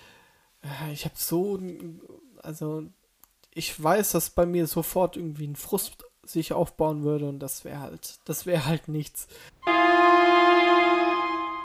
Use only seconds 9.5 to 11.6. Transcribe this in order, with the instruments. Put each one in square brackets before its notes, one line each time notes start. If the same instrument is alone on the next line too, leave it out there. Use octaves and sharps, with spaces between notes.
[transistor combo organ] E4 G#5 D#6 [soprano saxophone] F4 [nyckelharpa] C6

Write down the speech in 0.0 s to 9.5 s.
äh, ich habe so, also ich weiß, dass bei mir sofort irgendwie ein Frust sich aufbauen würde und das wäre halt, das wäre halt nichts.